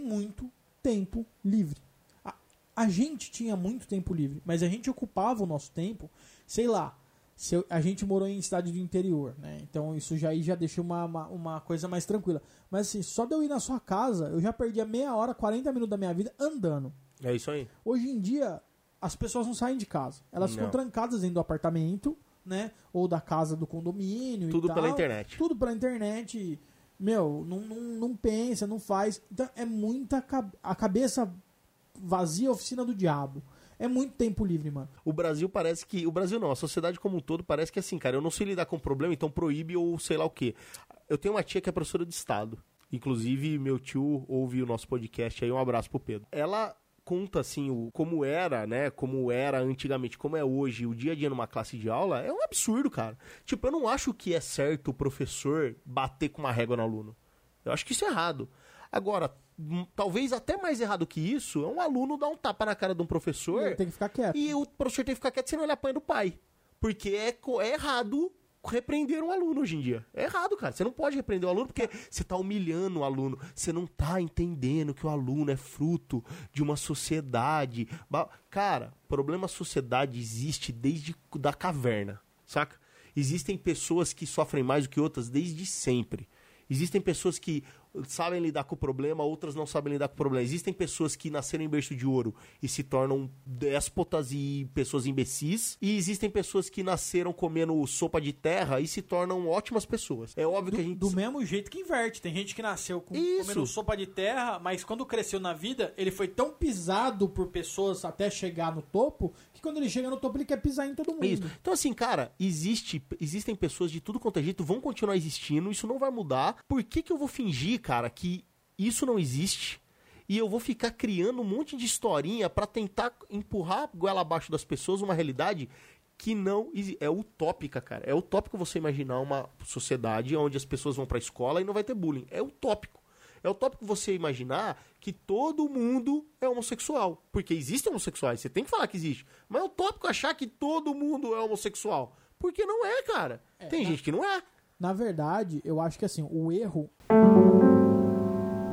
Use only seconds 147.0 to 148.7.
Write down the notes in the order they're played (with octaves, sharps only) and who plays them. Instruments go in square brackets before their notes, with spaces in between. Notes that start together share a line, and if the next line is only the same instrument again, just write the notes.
[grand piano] A3
G3
F#3
A3
C4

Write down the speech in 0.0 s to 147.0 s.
muito tempo livre. A, a gente tinha muito tempo livre, mas a gente ocupava o nosso tempo, sei lá. Se eu- a gente morou em cidade do interior, né? Então isso já aí já deixa uma, uma, uma coisa mais tranquila. Mas assim, só de eu ir na sua casa, eu já perdia meia hora, 40 minutos da minha vida andando. É isso aí. Hoje em dia, as pessoas não saem de casa. Elas ficam Não. trancadas dentro do apartamento, né? Ou da casa do condomínio Tudo e tal. pela internet. Tudo pela internet. Meu, não, não, não pensa, não faz. Então é muita... A cabeça vazia, oficina do diabo. É muito tempo livre, mano. O Brasil parece que. O Brasil não, a sociedade como um todo parece que assim, cara, eu não sei lidar com o problema, então proíbe ou sei lá o quê. Eu tenho uma tia que é professora de Estado. Inclusive, meu tio ouve o nosso podcast aí, um abraço pro Pedro. Ela conta assim o como era, né? Como era antigamente, como é hoje, o dia a dia numa classe de aula, é um absurdo, cara. Tipo, eu não acho que é certo o professor bater com uma régua no aluno. Eu acho que isso é errado. Agora, talvez até mais errado que isso, é um aluno dar um tapa na cara de um professor Ele tem que ficar quieto. e o professor tem que ficar quieto, senão ele apanha do pai. Porque é, é errado repreender um aluno hoje em dia. É errado, cara. Você não pode repreender o aluno porque você tá humilhando o aluno. Você não tá entendendo que o aluno é fruto de uma sociedade. Cara, problema sociedade existe desde da caverna, saca? Existem pessoas que sofrem mais do que outras desde sempre. Existem pessoas que sabem lidar com o problema, outras não sabem lidar com o problema. Existem pessoas que nasceram em berço de ouro e se tornam déspotas e pessoas imbecis. E existem pessoas que nasceram comendo sopa de terra e se tornam ótimas pessoas. É óbvio que a gente. Do mesmo jeito que inverte. Tem gente que nasceu com, comendo sopa de terra, mas quando cresceu na vida, ele foi tão Pisado por pessoas até chegar no topo, que quando ele chega no topo, ele quer pisar em todo mundo. Isso. Então, assim, cara, existe, existem pessoas de tudo quanto é jeito, vão continuar existindo, isso não vai mudar. Por que, que eu vou fingir, cara, que isso não existe? E eu vou ficar criando um monte de historinha pra tentar empurrar a goela abaixo das pessoas uma realidade que não é utópica, cara. É utópico você imaginar uma sociedade onde as pessoas vão pra escola e não vai ter bullying. É utópico. É utópico você imaginar que todo mundo é homossexual. Porque existem homossexuais, você tem que falar que existe. Mas é utópico achar que todo mundo é homossexual. Porque não é, cara. tem gente que não é. Na verdade, eu acho que assim, o erro,